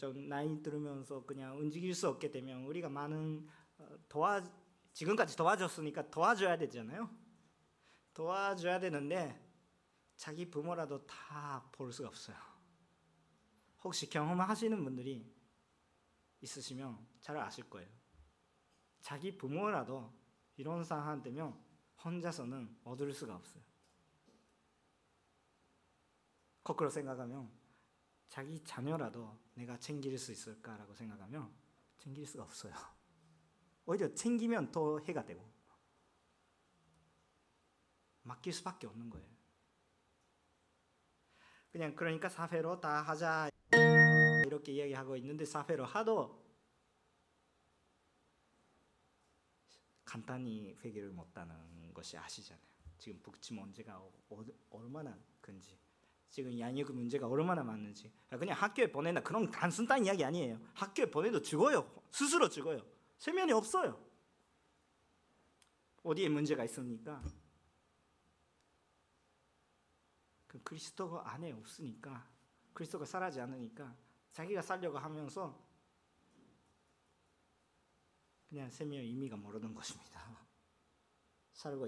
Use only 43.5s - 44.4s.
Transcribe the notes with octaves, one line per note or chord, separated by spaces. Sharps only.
D#3 A#3 A#4 A#6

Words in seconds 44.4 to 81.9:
이렇게 이야기하고 있는데 사회로 하도 간단히 회개를 못하는 것이 아시잖아요. 지금 북치 문제가 어, 얼마나 큰지, 지금 양육 문제가 얼마나 많은지. 그냥 학교에 보내나 그런 단순한 이야기 아니에요. 학교에 보내도 죽어요. 스스로 죽어요. 세면이 없어요. 어디에 문제가 있습니까? 그 그리스도가 안에 없으니까 그리스도가 살아지 않으니까 자기가 살려고 하면서 그냥 생명의 의미가 모르는 것입니다. 살고